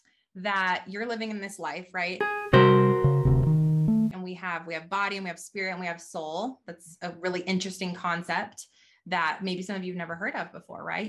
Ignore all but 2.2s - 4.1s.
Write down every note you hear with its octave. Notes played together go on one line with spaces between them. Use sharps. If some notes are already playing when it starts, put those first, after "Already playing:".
G#4
C3 G3 F#4 A#4 C5
C#3
D1 D2 C3
D#3
A3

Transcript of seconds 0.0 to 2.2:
that you're living in this life, right?